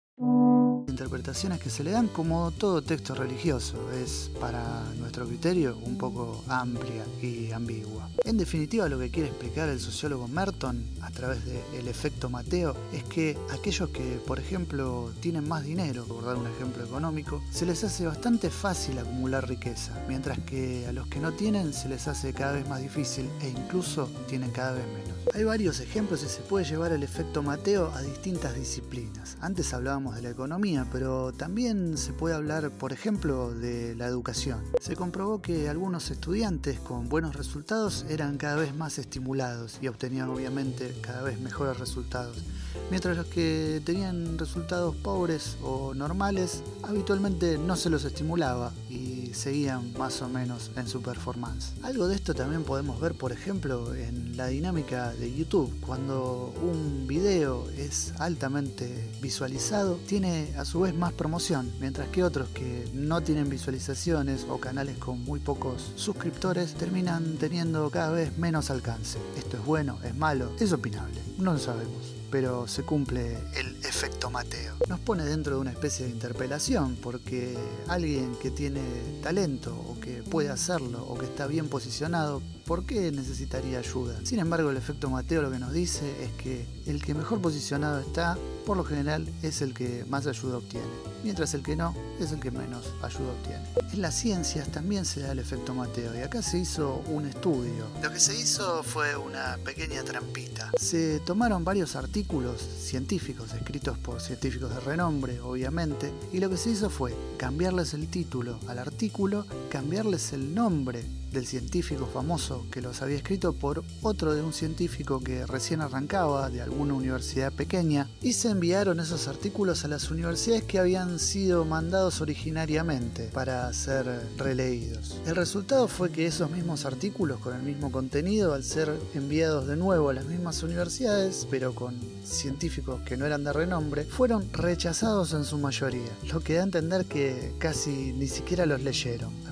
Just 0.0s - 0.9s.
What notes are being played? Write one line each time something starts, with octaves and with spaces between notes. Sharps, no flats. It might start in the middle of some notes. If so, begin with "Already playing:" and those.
D3 B3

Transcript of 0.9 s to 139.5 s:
interpretaciones que se le dan como todo texto religioso. Es, para nuestro criterio, un poco amplia y ambigua. En definitiva, lo que quiere explicar el sociólogo Merton a través del efecto Mateo es que aquellos que, por ejemplo, tienen más dinero, por dar un ejemplo económico, se les hace bastante fácil acumular riqueza, mientras que a los que no tienen se les hace cada vez más difícil e incluso tienen cada vez menos. Hay varios ejemplos y se puede llevar el efecto Mateo a distintas disciplinas. Antes hablábamos de la economía, pero también se puede hablar, por ejemplo, de la educación. Se comprobó que algunos estudiantes con buenos resultados eran cada vez más estimulados y obtenían obviamente cada vez mejores resultados, mientras los que tenían resultados pobres o normales habitualmente no se los estimulaba y seguían más o menos en su performance. Algo de esto también podemos ver, por ejemplo, en la dinámica de YouTube. Cuando un video es altamente visualizado, tiene a su vez más promoción, mientras que otros que no tienen visualizaciones o canales con muy pocos suscriptores terminan teniendo cada vez menos alcance. ¿Esto es bueno? ¿Es malo? Es opinable. No lo sabemos pero se cumple el efecto Mateo. Nos pone dentro de una especie de interpelación porque alguien que tiene talento o que puede hacerlo o que está bien posicionado, ¿por qué necesitaría ayuda? Sin embargo, el efecto Mateo lo que nos dice es que el que mejor posicionado está, por lo general, es el que más ayuda obtiene, mientras el que no es el que menos ayuda obtiene. En las ciencias también se da el efecto Mateo y acá se hizo un estudio. Lo que se hizo fue una pequeña trampita. Se tomaron varios artículos científicos escritos por científicos de renombre, obviamente, y lo que se hizo fue cambiarles el título al artículo, cambiarles el nombre del científico famoso que los había escrito por otro de un científico que recién arrancaba de alguna universidad pequeña y se enviaron esos artículos a las universidades que habían sido mandados originariamente para ser releídos. El resultado fue que esos mismos artículos con el mismo contenido al ser enviados de nuevo a las mismas universidades pero con científicos que no eran de renombre fueron rechazados en su mayoría, lo que da a entender que casi ni siquiera los leyeron, a